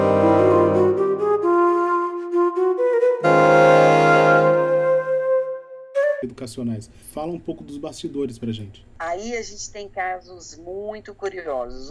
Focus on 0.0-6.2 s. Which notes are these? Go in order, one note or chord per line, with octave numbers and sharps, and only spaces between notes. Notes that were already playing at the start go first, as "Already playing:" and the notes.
Already playing: G2 D#3 G3 C4
E4
F#4
F4
F#4
G4
G#4
F4
F4
F#4
B4
A#4
B4
D#3 G#3 C#4 F4 C5
C5
C#5
D5